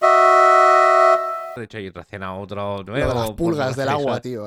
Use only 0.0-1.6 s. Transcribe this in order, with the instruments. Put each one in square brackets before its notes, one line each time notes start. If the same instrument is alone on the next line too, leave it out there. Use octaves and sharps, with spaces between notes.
[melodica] F#4 D#5 E5